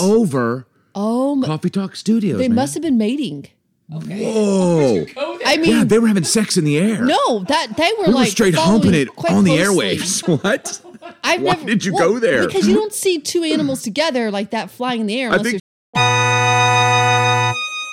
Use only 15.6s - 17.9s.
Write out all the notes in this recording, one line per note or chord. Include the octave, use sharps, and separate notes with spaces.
A#2 B3 F#5 A5 B5 D#6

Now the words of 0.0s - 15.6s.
over Oh, my, Coffee Talk Studios. they man. must have been mating. Okay. Whoa! I mean, Yeah, they were having sex in the air. no, that they were we like were straight humping it quite on the closely. airwaves. What? I've Why never, did you well, go there? Because you don't see two animals together like that flying in the air unless think